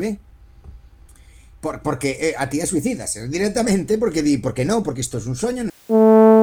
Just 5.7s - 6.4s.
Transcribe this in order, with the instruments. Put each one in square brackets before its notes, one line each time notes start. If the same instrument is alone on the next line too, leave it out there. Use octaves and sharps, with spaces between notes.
[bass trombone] A3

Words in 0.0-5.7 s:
ve. Por, porque eh, a tía suicidas directamente porque di, porque non, porque isto é un soño, non